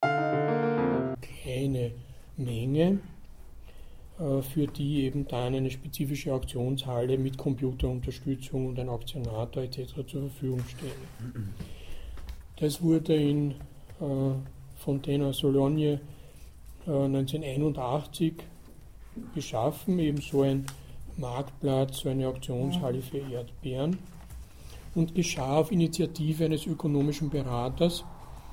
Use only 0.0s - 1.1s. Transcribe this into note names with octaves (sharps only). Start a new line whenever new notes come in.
D3 F5
D#4
D3
A#3
A#3
F2
C3